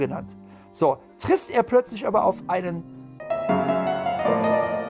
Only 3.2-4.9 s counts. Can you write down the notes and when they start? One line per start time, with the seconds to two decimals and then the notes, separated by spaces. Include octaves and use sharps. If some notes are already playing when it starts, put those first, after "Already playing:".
Already playing: D#5
3.30 E5
3.49 F#2 C#3 F#3 F5
3.68 E5
3.87 F#5
4.06 F5
4.19 D#5
4.25 A2 F3 A#3 D5
4.44 D#5
4.53 D5
4.63 D#5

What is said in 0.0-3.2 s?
genannt. So, trifft er plötzlich aber auf einen,